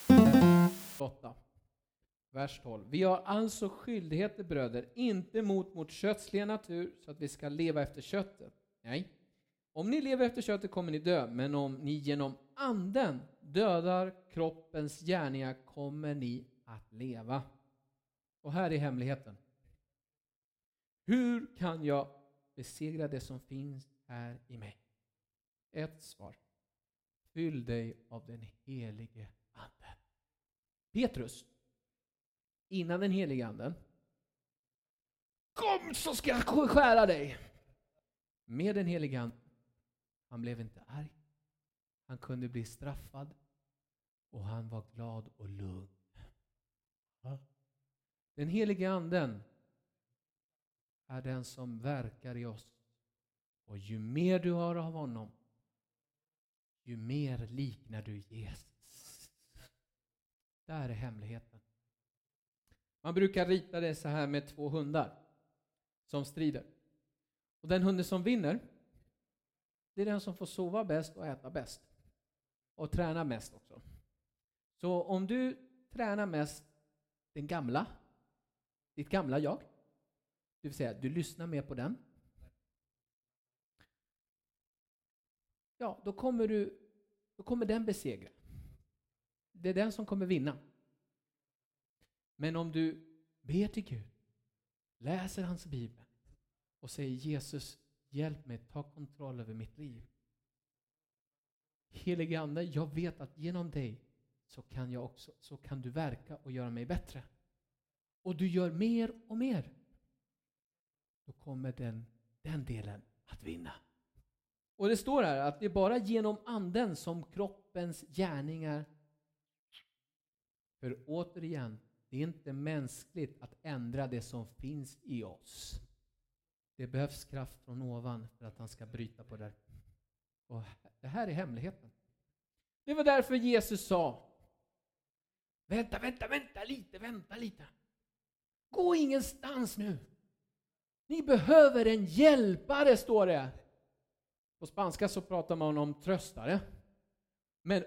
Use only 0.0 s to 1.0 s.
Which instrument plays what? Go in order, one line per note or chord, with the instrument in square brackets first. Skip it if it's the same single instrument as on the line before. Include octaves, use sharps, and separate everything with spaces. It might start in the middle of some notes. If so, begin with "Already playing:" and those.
[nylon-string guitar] C4
A3
C#3
C4
F3